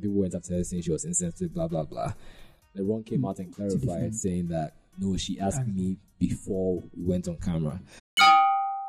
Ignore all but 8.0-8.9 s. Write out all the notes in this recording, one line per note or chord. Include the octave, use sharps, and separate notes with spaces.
G5 D#6 F6 C#7 F#7